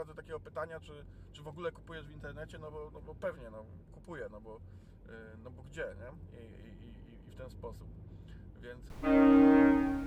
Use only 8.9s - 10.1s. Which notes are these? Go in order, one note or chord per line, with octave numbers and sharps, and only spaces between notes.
D#3 C#4